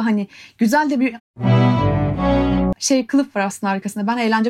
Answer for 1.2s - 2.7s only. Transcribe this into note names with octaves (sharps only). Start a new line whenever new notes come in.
B2 G3 B3 E4
A1 G2 D3
B1 B2 F#3 C#4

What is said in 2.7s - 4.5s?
şey kılıf var aslında arkasında. Ben eğlence